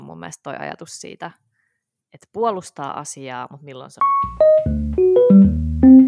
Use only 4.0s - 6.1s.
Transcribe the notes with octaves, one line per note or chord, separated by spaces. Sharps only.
C#6
A#1
D#5
D2
F#4
B4
G3
D#2
C4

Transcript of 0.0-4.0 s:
mun mielestä toi ajatus siitä, että puolustaa asiaa, mutta milloin se